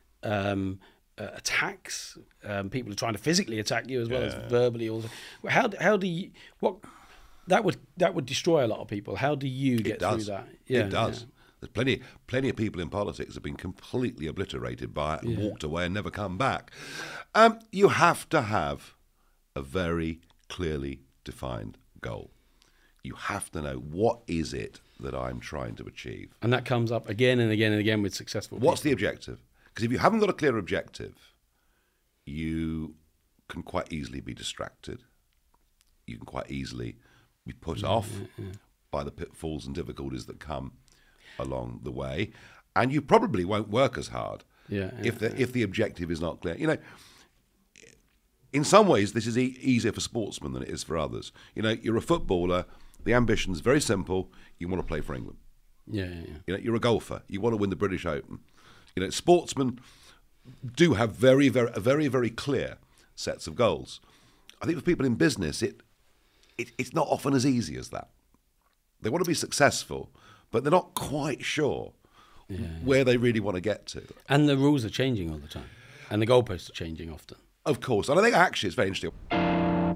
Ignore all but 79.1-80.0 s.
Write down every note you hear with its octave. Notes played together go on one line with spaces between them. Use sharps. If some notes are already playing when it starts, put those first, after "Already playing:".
F2 C4 D4 E4 A#4 F5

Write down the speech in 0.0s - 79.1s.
um, uh, attacks? Um, people are trying to physically attack you as well as verbally. Also, how how do you what? That would that would destroy a lot of people. How do you get It does. through that? it does. There's plenty, plenty of people in politics have been completely obliterated by it and walked away and never come back. Um, you have to have a very clearly defined goal. You have to know what is it that I'm trying to achieve. And that comes up again and again and again with successful. What's people. the objective? Because if you haven't got a clear objective, you can quite easily be distracted. You can quite easily be put off by the pitfalls and difficulties that come along the way, and you probably won't work as hard Yeah, if the if the objective is not clear. You know, in some ways, this is e- easier for sportsmen than it is for others. You know, you're a footballer. The ambition is very simple. You want to play for England. Yeah, yeah, yeah. You know, you're a golfer. You want to win the British Open. You know, sportsmen do have very, very, very, very clear sets of goals. I think for people in business, it, it it's not often as easy as that. They want to be successful, but they're not quite sure where they really want to get to. And the rules are changing all the time, and the goalposts are changing often. Of course, and I think actually it's very interesting.